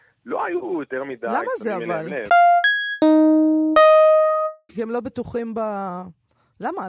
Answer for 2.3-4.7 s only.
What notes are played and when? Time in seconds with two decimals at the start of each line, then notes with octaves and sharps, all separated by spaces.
2.31 F5
2.64 G#6
3.02 D#4
3.76 D#5